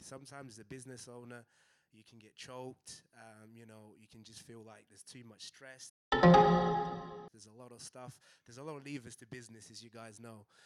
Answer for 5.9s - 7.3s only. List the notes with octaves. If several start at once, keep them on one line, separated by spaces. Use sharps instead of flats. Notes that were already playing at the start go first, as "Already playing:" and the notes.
A4
F3
G#4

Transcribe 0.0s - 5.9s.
Sometimes as a business owner, you can get choked. Um, you know, you can just feel like there's too much stress.